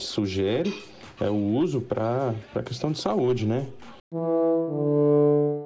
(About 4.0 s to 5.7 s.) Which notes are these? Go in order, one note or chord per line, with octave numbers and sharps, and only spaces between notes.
E3
D3